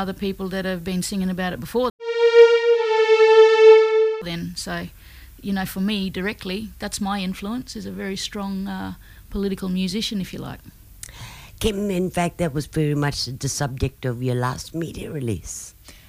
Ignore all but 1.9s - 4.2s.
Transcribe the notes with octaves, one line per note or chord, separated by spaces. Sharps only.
A#4
A4